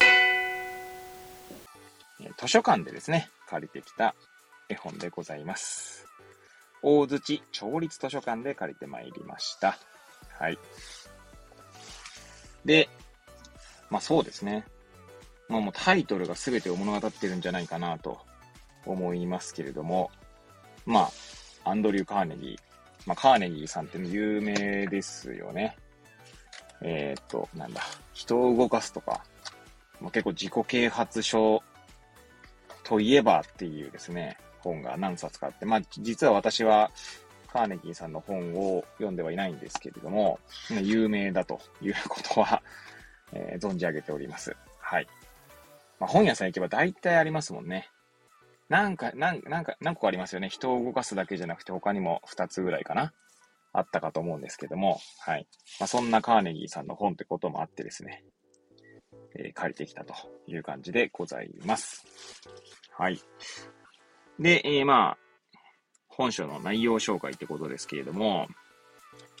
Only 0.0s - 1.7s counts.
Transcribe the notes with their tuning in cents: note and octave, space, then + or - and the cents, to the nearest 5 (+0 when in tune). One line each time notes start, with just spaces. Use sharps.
F#4 +0 B4 +15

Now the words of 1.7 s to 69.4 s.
図書館でですね、借りてきた絵本でございます。大槌町立図書館で借りてまいりました。はい。で、まあそうですね。まあもうタイトルが全てを物語ってるんじゃないかなと思いますけれども、まあ、アンドリュー・カーネギー。まあ、カーネギーさんって有名ですよね。えー、っと、なんだ、人を動かすとか、まあ、結構自己啓発書といえばっていうですね、本が何冊かあって、まあ、実は私はカーネギーさんの本を読んではいないんですけれども、有名だということは、えー、存じ上げております。はい。まあ、本屋さん行けば大体ありますもんね。なんか、なん、なんか、何個ありますよね。人を動かすだけじゃなくて他にも2つぐらいかな。あったかと思うんですけども、はい。まあ、そんなカーネギーさんの本ってこともあってですね、えー、借りてきたという感じでございます。はい。で、えー、まあ、本書の内容紹介ってことですけれども、